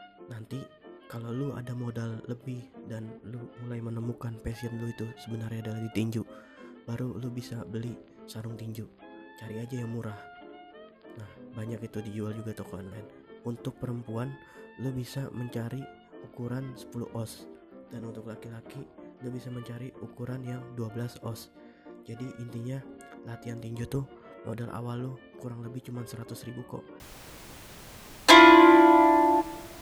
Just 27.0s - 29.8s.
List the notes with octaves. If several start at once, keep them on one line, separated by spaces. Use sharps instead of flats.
D4 E4 F4